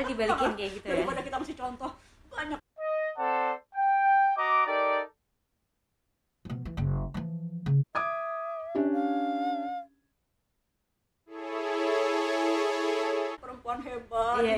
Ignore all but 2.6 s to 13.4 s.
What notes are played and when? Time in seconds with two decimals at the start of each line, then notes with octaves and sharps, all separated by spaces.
2.79 D#5
3.18 C4 A4 C5 D5 F#5 A5
3.75 G5
4.37 F#4 D#5 A#5 D6
4.66 D#4 G4 A4 A#4 D5
6.45 B2 F3
6.65 E3
6.77 F#1 C#3
7.14 E3 F3
7.66 C#3
7.95 E5 D6 D#6 G#6
8.75 C#4 D4 G4
8.92 F5
11.26 E4 G#4 A4 C#5